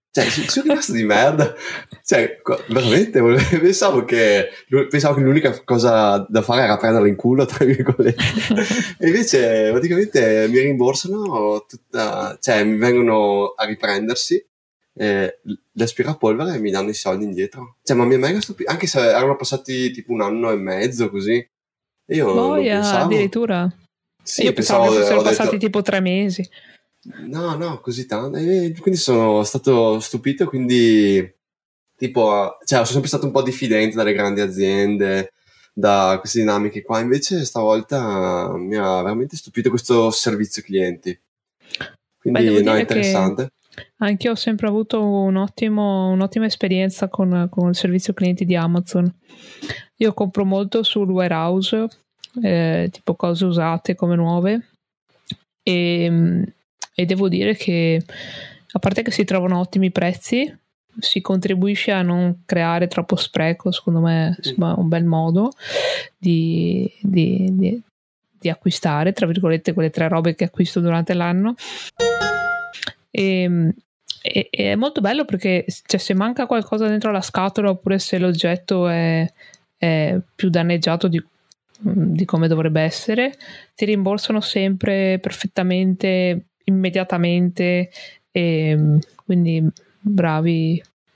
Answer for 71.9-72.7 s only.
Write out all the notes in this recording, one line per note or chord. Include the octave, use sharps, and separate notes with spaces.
A#4 F5
G#4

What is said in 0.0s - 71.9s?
cioè sono rimasto di merda. Cioè veramente pensavo che, pensavo che l'unica cosa da fare era prenderla in culo tra virgolette. E invece praticamente mi rimborsano tutta cioè mi vengono a riprendersi eh, l'aspirapolvere mi danno i soldi indietro. Cioè, ma mi è mega stupito, anche se erano passati tipo un anno e mezzo così. Io Boia, non pensavo. addirittura. Sì, Io pensavo, pensavo che fossero detto, passati tipo tre mesi. No, no, così tanto. E quindi sono stato stupito, quindi tipo, cioè, sono sempre stato un po' diffidente dalle grandi aziende, da queste dinamiche qua. Invece stavolta mi ha veramente stupito questo servizio clienti. Quindi, Beh, no, è interessante. Che anche io ho sempre avuto un ottimo, un'ottima esperienza con, con, il servizio clienti di Amazon. Io compro molto sul warehouse, eh, tipo cose usate come nuove, e, e devo dire che a parte che si trovano ottimi prezzi, si contribuisce a non creare troppo spreco, secondo me insomma, un bel modo di, di, di, di, acquistare, tra virgolette, quelle tre robe che acquisto durante l'anno.